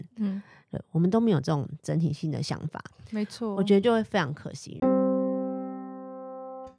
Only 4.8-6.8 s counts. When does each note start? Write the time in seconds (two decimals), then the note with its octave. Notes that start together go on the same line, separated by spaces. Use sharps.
4.82 G3 C4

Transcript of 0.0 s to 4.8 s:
嗯，对，我们都没有这种整体性的想法，没错，我觉得就会非常可惜。